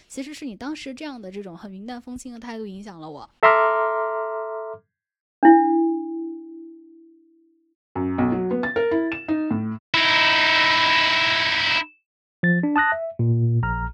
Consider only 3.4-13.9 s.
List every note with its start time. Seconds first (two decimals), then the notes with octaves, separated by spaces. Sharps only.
3.43 A4 E5 A#5 C6 D6 F6
5.43 D4 E4
7.95 F#2
8.18 B1
8.32 F#3
8.51 B3
8.63 A6
8.76 A#4
8.91 E4
9.12 E7
9.28 D#4
9.51 A2
9.94 D#4 E4
12.43 F3 A6
12.63 D4
12.76 A5 D#6 F#6 A#6
12.92 E5
13.19 A#2
13.63 A#1 A#5 F6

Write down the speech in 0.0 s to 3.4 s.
其实是你当时这样的这种很云淡风轻的态度影响了我。